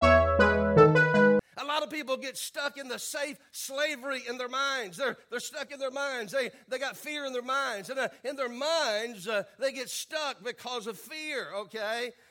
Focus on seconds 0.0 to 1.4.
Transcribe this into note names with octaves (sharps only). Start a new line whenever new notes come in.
E2 C#5 E5
G#3 B4
D#3 A4
B4
G#3 B4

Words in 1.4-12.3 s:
A lot of people get stuck in the safe slavery in their minds. They're, they're stuck in their minds. They, they got fear in their minds. And uh, in their minds, uh, they get stuck because of fear, okay?